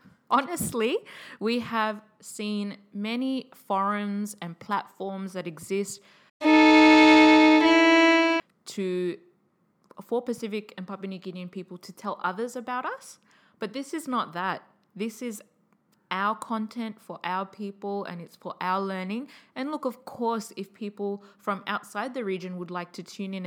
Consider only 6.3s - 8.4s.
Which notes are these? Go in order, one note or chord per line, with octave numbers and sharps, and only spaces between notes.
D#4 A4
E4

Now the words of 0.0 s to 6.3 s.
Honestly, we have seen many forums and platforms that exist